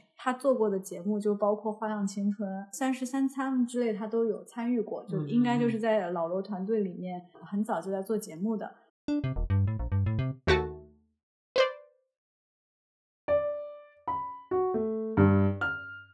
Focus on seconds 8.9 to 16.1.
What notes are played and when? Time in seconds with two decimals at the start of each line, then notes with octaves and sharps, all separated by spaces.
9.08 D4
9.24 C3
9.36 D#1
9.50 G2
9.67 A2
9.79 A#1
9.92 G2
10.06 A2
10.19 C3
10.47 D#2 A3 F#4 A5
11.56 B4 C5 D5
13.28 D5
14.08 B5
14.51 F#4
14.74 A3
15.17 G2
15.61 F6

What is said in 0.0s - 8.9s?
他做过的节目就包括《花样青春》《三十三餐》之类，他都有参与过。就应该就是在老罗团队里面很早就在做节目的。